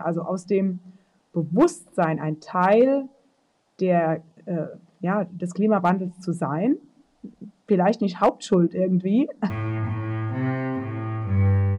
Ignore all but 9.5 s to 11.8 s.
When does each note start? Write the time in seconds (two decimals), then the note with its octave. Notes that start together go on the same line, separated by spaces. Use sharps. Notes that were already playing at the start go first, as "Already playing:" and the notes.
Already playing: A2
9.85 A2
10.32 C3
10.79 A2
11.26 G2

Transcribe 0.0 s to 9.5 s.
Also aus dem Bewusstsein, ein Teil der, äh, ja, des Klimawandels zu sein, vielleicht nicht Hauptschuld irgendwie,